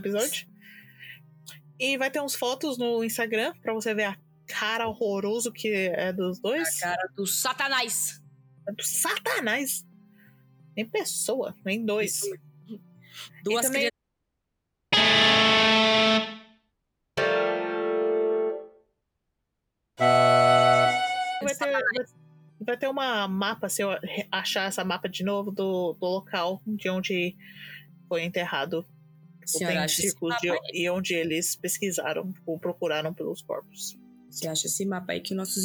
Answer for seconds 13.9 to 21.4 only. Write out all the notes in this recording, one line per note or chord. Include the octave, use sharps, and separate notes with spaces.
A3 G#4
F3 G3 A3 A#3
B2 E5 F#5